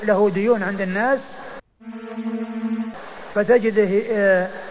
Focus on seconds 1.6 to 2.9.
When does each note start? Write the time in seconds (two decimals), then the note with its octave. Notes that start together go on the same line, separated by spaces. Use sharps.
1.79 A3 A#3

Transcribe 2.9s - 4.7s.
فتجده آه،